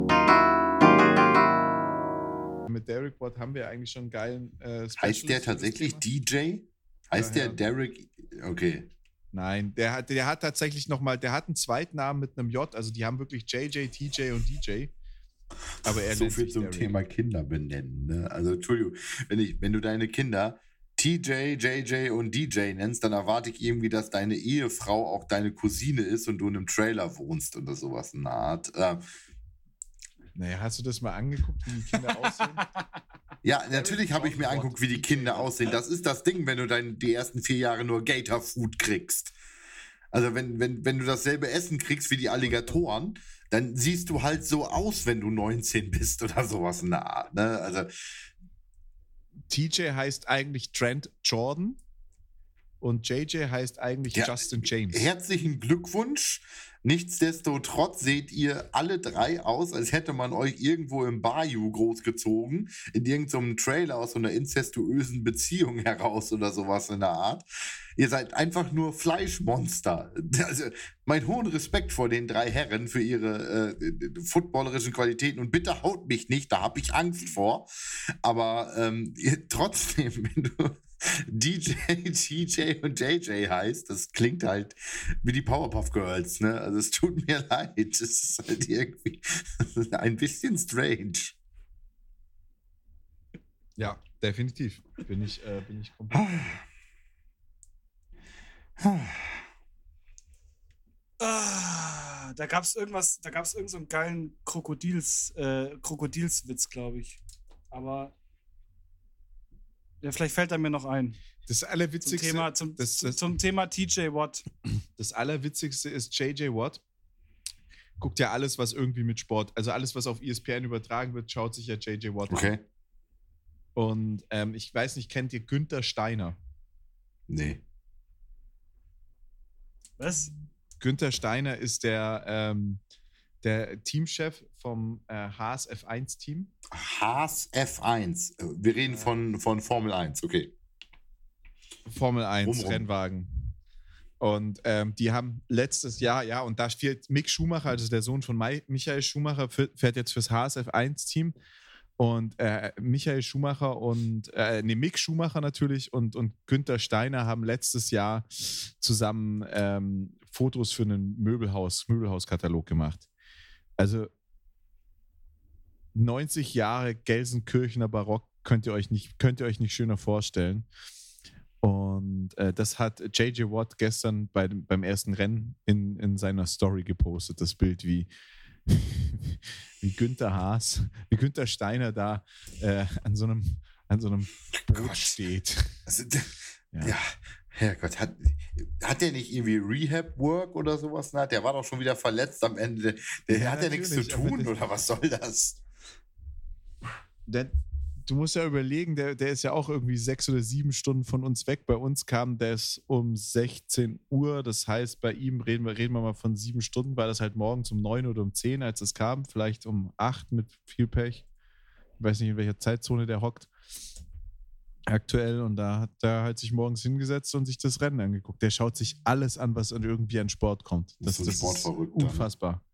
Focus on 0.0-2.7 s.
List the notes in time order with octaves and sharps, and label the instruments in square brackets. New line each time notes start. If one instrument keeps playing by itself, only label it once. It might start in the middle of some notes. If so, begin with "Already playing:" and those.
Already playing: [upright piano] D#2 C#3 F#3 A#3
[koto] D#4 F4
E4 F#4
[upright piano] G#2 D#3 F#3 A#3 C#4 [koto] F4 G4
[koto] F#4 G#4
F4 G4
E4 F#4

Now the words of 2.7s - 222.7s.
mit Derek Watt haben wir eigentlich schon einen geilen äh, Heißt der Specialist für das tatsächlich. DJ? Heißt Ja, der. Derek? Okay. Nein, der hat, der hat tatsächlich nochmal, der hat einen Zweitnamen mit einem J, also die haben wirklich JJ, TJ und DJ. Aber er so viel zum Derek. Thema Kinder benennen. Ne? Also Entschuldigung, wenn, ich, wenn du deine Kinder TJ, JJ und DJ nennst, dann erwarte ich irgendwie, dass deine Ehefrau auch deine Cousine ist und du in einem Trailer wohnst oder sowas in der Art. Ähm, naja, hast du das mal angeguckt, wie die Kinder aussehen? ja, natürlich habe ich mir angeguckt, wie die Kinder aussehen. Das ist das Ding, wenn du dann die ersten vier Jahre nur Gator Food kriegst. Also wenn, wenn, wenn du dasselbe Essen kriegst wie die Alligatoren, dann siehst du halt so aus, wenn du 19 bist oder sowas in der Art. Ne? Also TJ heißt eigentlich Trent Jordan und JJ heißt eigentlich ja, Justin James. Herzlichen Glückwunsch. Nichtsdestotrotz seht ihr alle drei aus, als hätte man euch irgendwo im Bayou großgezogen, in irgendeinem Trailer aus so einer inzestuösen Beziehung heraus oder sowas in der Art. Ihr seid einfach nur Fleischmonster. Also mein hohen Respekt vor den drei Herren für ihre äh, footballerischen Qualitäten und bitte haut mich nicht, da hab ich Angst vor. Aber ähm, ihr, trotzdem, wenn du DJ, TJ und JJ heißt, das klingt halt wie die Powerpuff Girls, ne? Also es tut mir leid. Es ist halt irgendwie ein bisschen strange. Ja, definitiv. Bin ich, äh, bin ich komplett. ah, da gab es irgendwas, da gab es irgendeinen so geilen Krokodils, äh, Krokodilswitz, glaube ich. Aber ja, vielleicht fällt er mir noch ein. Das Allerwitzigste. Zum Thema, zum, das, das, zum Thema TJ Watt. Das Allerwitzigste ist JJ Watt. Guckt ja alles, was irgendwie mit Sport, also alles, was auf ESPN übertragen wird, schaut sich ja JJ Watt okay. an. Und ähm, ich weiß nicht, kennt ihr Günther Steiner? Nee. Was? Günther Steiner ist der, ähm, der Teamchef vom äh, Haas F1-Team. Haas F1. Wir reden von, von Formel 1, okay. Formel 1, Rumrum. Rennwagen. Und ähm, die haben letztes Jahr, ja, und da fährt Mick Schumacher, also der Sohn von Michael Schumacher, fährt jetzt fürs Haas F1-Team. Und äh, Michael Schumacher und, äh, nee, Mick Schumacher natürlich und, und Günther Steiner haben letztes Jahr zusammen ähm, Fotos für einen Möbelhaus, Möbelhauskatalog gemacht. Also 90 Jahre Gelsenkirchener Barock könnt ihr euch nicht, könnt ihr euch nicht schöner vorstellen. Und äh, das hat J.J. Watt gestern bei dem, beim ersten Rennen in, in seiner Story gepostet, das Bild, wie, wie Günther Haas, wie Günther Steiner da äh, an, so einem, an so einem Boot Gott. steht. Also, ja. ja, Herrgott, hat, hat der nicht irgendwie Rehab-Work oder sowas? Na, der war doch schon wieder verletzt am Ende. Der ja, hat ja nichts zu tun, oder was soll das? Der, du musst ja überlegen, der, der ist ja auch irgendwie sechs oder sieben Stunden von uns weg. Bei uns kam das um 16 Uhr. Das heißt, bei ihm reden wir, reden wir mal von sieben Stunden, weil das halt morgens um neun oder um zehn, als es kam, vielleicht um acht mit viel Pech. Ich weiß nicht, in welcher Zeitzone der hockt. Aktuell. Und da hat er halt sich morgens hingesetzt und sich das Rennen angeguckt. Der schaut sich alles an, was irgendwie an Sport kommt. Das, das ist, so das ist unfassbar.